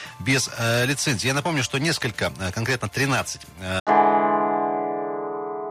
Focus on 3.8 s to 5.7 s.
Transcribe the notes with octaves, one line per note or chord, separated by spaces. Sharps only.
D3 E3 G#3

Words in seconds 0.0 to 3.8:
без лицензии. Я напомню, что несколько, конкретно 13